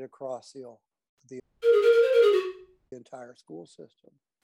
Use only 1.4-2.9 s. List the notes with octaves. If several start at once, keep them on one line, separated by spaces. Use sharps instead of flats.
A#4
G#4
A#4
A#4
C5
A#4
G#4
F#4